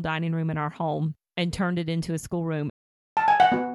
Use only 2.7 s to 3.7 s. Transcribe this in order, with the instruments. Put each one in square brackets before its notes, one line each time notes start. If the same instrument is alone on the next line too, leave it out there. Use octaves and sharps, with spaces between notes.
[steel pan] A5
G#5
F#5
B3 F#4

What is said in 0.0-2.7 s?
dining room in our home and turned it into a schoolroom.